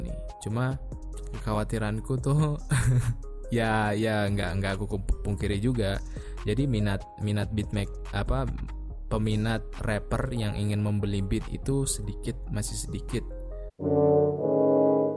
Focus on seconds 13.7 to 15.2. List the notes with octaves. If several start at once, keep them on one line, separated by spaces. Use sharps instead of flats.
F#2 D3
A2 D#3 C#4 G#4 B4 D#5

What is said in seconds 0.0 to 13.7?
ini. Cuma kekhawatiranku tuh ya ya nggak nggak aku pungkiri juga jadi minat minat beatmake apa peminat rapper yang ingin membeli beat itu sedikit masih sedikit